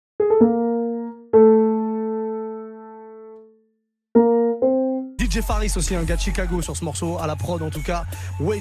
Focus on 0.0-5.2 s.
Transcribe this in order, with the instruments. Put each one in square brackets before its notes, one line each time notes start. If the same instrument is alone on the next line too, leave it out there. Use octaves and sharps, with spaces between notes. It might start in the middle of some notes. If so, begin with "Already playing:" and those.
[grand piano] G#4
A4
A#3 A#4
A3 A4
A#3 A#4
C4 C5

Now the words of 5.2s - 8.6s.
y a DJ Faris aussi, un gars de Chicago sur ce morceau, à la prod en tout cas. Way